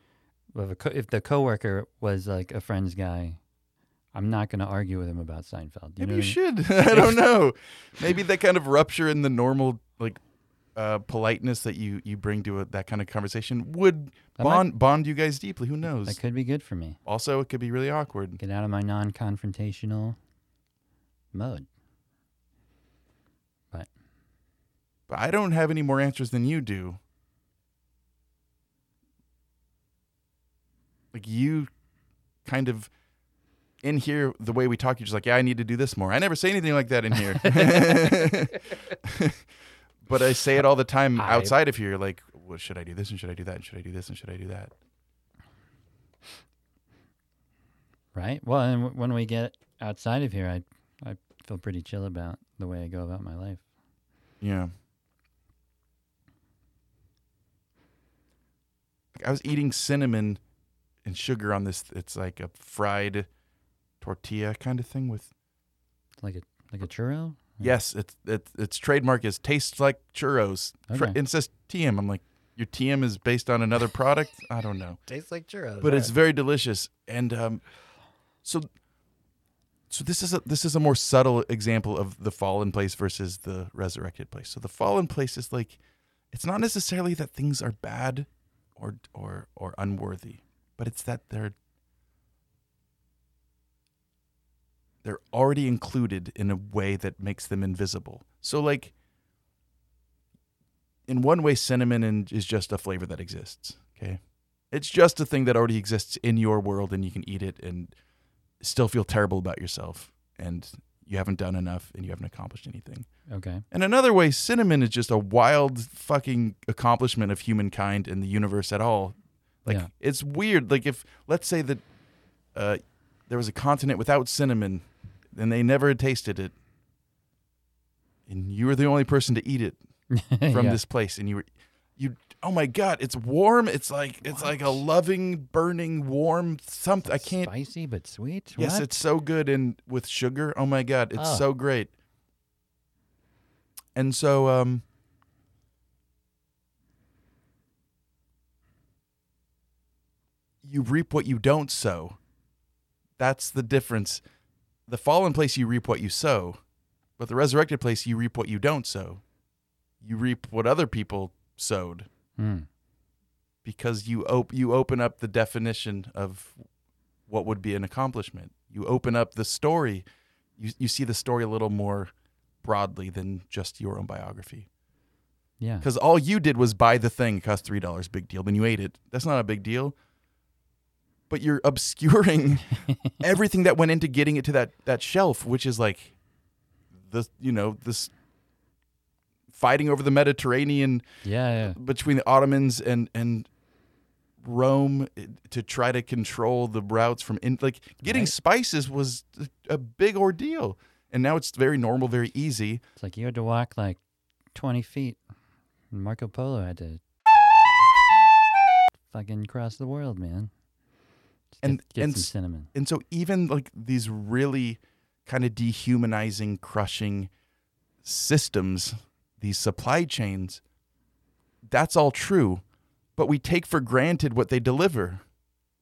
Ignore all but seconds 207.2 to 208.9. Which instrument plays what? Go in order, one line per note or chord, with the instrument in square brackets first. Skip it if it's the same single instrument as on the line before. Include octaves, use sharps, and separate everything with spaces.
[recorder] A5
G#5
A5
B5
C6
B5
A5
G5
F#5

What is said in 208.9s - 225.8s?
fucking cross the world, man. Just And- get, get and cinnamon. And so even like these really kind of dehumanizing, crushing systems, these supply chains, that's all true, but we take for granted what they deliver.